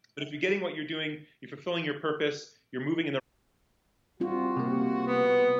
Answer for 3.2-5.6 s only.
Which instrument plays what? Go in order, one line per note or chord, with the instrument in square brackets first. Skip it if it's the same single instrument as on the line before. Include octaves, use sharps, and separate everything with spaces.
[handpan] G3 C4 F4 [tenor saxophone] F#4
[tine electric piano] C3 A#3
[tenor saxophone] B3